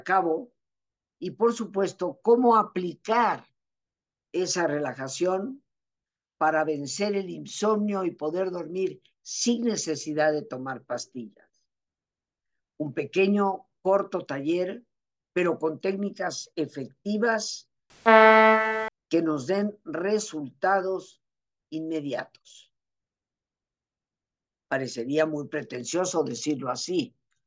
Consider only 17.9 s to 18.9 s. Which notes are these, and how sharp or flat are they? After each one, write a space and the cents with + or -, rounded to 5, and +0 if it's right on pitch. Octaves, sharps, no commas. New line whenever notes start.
A3 -5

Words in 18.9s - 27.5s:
que nos den resultados inmediatos. Parecería muy pretencioso decirlo así,